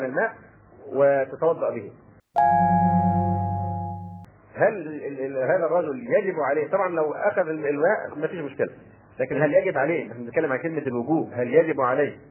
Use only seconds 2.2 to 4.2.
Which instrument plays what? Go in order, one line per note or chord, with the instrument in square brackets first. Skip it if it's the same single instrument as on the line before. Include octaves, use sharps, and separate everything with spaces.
[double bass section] G1 F3 F#3 [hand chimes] F5 G#5